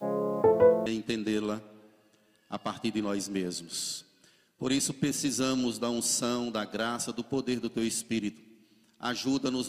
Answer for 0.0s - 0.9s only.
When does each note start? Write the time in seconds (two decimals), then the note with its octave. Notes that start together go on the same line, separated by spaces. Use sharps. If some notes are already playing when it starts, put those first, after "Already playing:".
Already playing: C#3 F3 G#3
0.44 A2 F3 A3 A4
0.60 B4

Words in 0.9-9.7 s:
entendê-la a partir de nós mesmos. Por isso precisamos da unção, da graça, do poder do teu Espírito. Ajuda-nos,